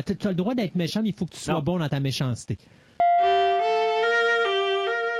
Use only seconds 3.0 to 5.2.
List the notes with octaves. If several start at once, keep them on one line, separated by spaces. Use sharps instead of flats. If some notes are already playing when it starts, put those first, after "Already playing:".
Already playing: F5
G4
A4
A#4
G4
A#4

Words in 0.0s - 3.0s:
T'as le droit d'être méchant, mais il faut que tu sois bon dans ta méchanceté.